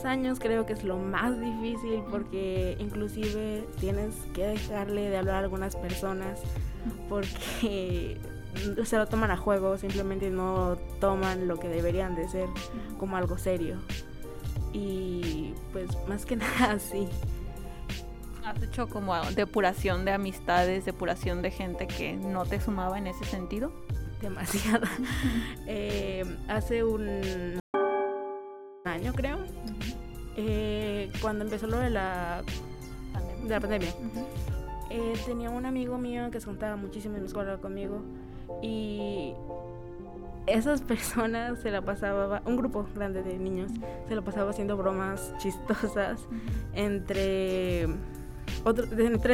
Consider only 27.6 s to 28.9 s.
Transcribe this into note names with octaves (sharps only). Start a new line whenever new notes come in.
C#4 G4 D5 G#5 D6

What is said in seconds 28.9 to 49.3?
año creo, eh, cuando empezó lo de la pandemia, de la pandemia eh, tenía un amigo mío que se juntaba muchísimo en la escuela conmigo y esas personas se la pasaba, un grupo grande de niños, se la pasaba haciendo bromas chistosas entre entre